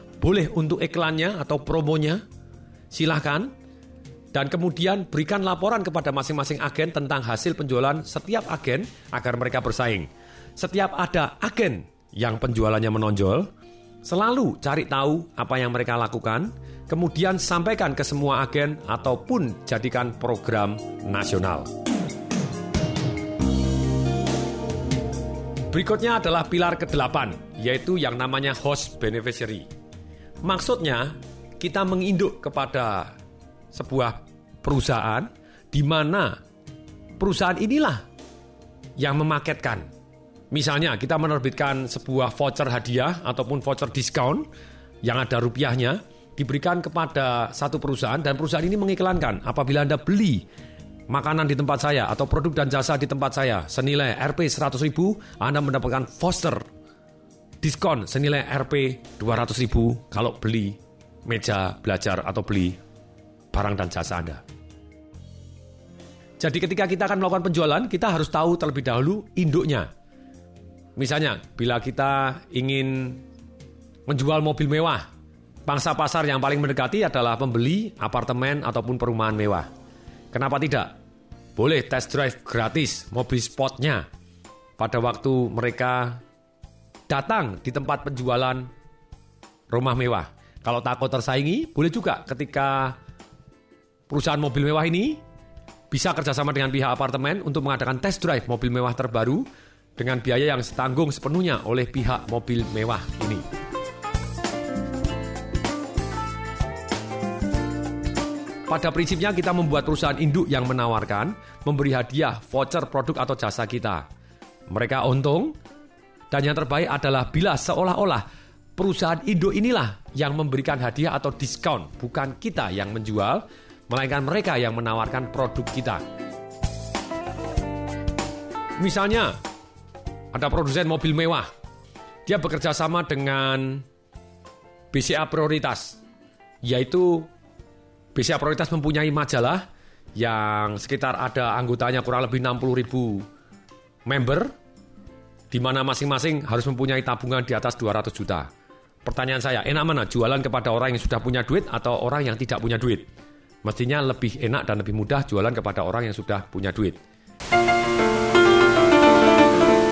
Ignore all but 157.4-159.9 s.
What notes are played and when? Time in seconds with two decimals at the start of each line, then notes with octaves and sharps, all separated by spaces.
157.52 A#2 F5
157.67 A#2 F5
157.83 A#2
157.99 A3
158.14 A#2
158.29 A#2
158.35 F4
158.45 A#2 G4
158.61 A#2 F4
158.76 A#2 E4
158.91 A#2 D4
159.03 D4
159.07 A3
159.15 F4
159.22 A3
159.27 E4
159.37 A#2 D4
159.53 F3
159.61 E4
159.68 A3